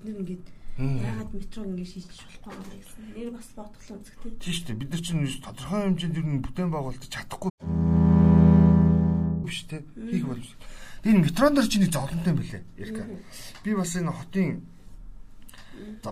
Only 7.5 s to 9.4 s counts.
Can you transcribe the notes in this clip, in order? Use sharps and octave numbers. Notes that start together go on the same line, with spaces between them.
E2 G3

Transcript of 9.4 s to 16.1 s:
биш те. Хийх болж. Энэ метрон дээр чинь зовлонтой юм билэ. Ярика. Би бас энэ хотын За